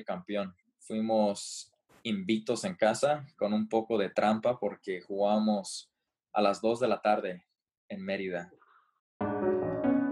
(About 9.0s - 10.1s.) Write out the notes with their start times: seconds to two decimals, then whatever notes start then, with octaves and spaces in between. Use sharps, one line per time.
9.21 G#2 D4
9.42 F#3
9.62 A1
9.84 B3 C#4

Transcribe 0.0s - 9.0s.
campeón fuimos invictos en casa con un poco de trampa porque jugábamos a las 2 de la tarde en Mérida.